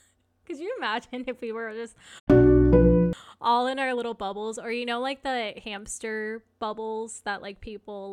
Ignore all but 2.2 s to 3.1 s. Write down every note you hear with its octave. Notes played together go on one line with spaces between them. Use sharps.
B1 D4 F#4 D5
F3 B4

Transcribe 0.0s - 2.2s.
Could you imagine if we were just